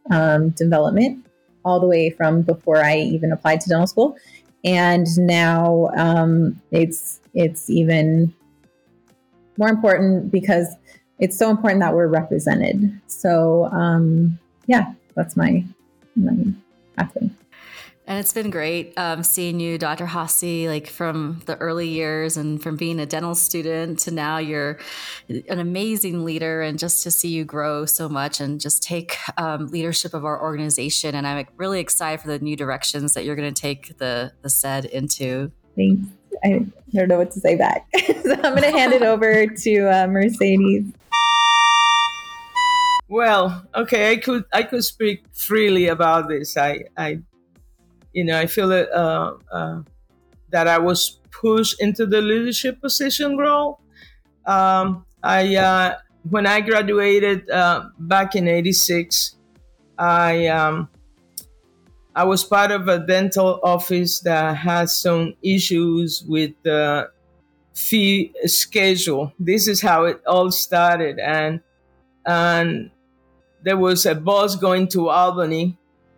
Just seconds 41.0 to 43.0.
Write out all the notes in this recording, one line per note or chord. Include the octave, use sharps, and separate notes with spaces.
A#5 D6
B5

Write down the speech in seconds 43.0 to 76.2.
Well, okay, I could I could speak freely about this. I, I you know, I feel that uh, uh, that I was pushed into the leadership position role. Um, I uh, when I graduated uh, back in '86, I um, I was part of a dental office that had some issues with the fee schedule. This is how it all started, and and there was a bus going to Albany